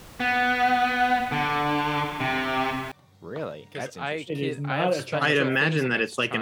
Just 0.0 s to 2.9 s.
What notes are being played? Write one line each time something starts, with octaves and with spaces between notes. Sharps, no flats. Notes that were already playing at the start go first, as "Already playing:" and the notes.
B3
D3
C3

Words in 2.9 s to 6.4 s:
Really? 'Cause That's I, interesting. It is kid- I not have a special charm I'd imagine that it's like an